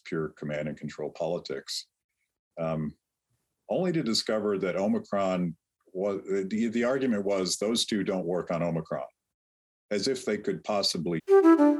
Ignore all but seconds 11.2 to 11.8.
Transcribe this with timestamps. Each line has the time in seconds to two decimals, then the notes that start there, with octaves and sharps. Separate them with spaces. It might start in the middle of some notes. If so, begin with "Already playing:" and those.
11.29 G4
11.43 E4
11.58 D4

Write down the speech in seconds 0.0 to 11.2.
pure command and control politics. Um, only to discover that Omicron was the, the argument was those two don't work on Omicron, as if they could possibly